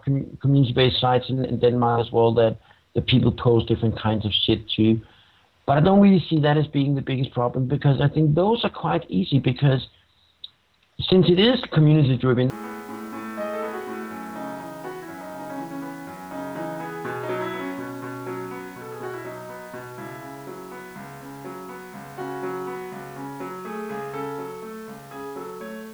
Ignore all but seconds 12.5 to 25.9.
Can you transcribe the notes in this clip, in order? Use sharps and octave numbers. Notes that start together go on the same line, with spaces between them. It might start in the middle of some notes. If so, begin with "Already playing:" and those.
Already playing: A2 G#3
B3
A2
A2
G#3 D#5
A4
B3 G#4
F#4
A2
F#2
C#3 D#4
E3 D#4
B3 F#4
E4
F#2
D#4
C#3
D#4
C#4
E3
C#4
B3
F#2
C#3 D#4
E3 D#4
B3 G#4
B2 G#4
D#4
F#3
E4
B3
C#4
B2
B2
F#3
B3
B2
A4
G#4
B2 F#4
E4
F#3 D#4
B3
B2
C#2 E4
C#3
F#3
B3
C#2
C#3
F#3
B3
C#2
C#3 F#4
F#3
B3
C#2
C#3
F#3
A3 G#4
C#2 G#4
C#3 A4
F#3
A3
C#2
C#3 G#4
F#3 A4
A3 C#5